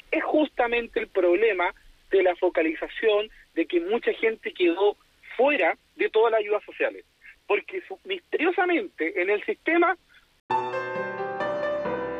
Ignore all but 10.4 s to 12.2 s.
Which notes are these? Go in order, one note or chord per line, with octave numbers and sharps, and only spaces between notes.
B2 A5
C5
G3 C5
G4
C2 D5
D5
C2 B4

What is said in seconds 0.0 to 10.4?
Es justamente el problema de la focalización de que mucha gente quedó fuera de todas las ayudas sociales. Porque misteriosamente en el sistema